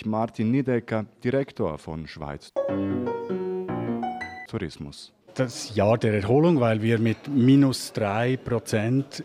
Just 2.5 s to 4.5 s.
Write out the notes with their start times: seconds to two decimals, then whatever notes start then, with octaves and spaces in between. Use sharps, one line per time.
2.56 C#5
2.69 G2
2.90 B2
3.06 A#4
3.29 F#3
3.68 A#1
3.87 A#3
4.03 F#5
4.21 B6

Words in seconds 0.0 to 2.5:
Martin Niedecker, Direktor von Schweiz